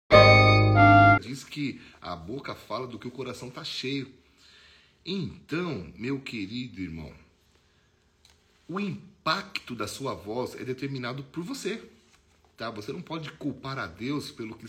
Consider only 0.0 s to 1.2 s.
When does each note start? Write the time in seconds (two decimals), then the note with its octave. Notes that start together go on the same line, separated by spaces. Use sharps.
0.12 G#1 G#2 D#3 G3 C4 D#6 C#7
0.76 D4 F5